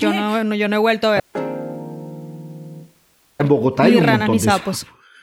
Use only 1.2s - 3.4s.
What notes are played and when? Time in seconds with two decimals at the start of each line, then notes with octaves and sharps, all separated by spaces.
1.35 D#3 F3 A#3 C4 D4 G#4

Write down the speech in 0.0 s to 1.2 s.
Yo no, yo no he vuelto a ver.